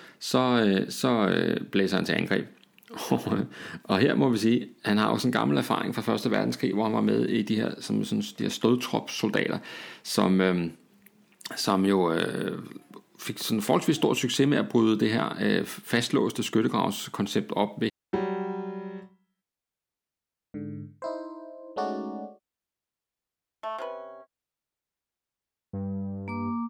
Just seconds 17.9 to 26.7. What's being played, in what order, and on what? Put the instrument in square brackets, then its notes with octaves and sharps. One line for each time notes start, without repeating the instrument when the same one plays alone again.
[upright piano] F#3 G3
[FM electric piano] G#2 D3
D#4 E4 C5
G#3 A3 C#4 D#4 F#4 D5
[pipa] A3
C3 C#4 B4
[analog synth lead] G2
[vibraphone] A#3 D6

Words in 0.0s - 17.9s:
så, øh, så øh, blæser han til angreb. Øh, og her må vi sige, at han har også en gammel erfaring fra 1. verdenskrig, hvor han var med i de her, som, sådan, de her stødtropssoldater, som, øh, som jo øh, fik sådan forholdsvis stor succes med at bryde det her øh, fastlåste skyttegravskoncept op ved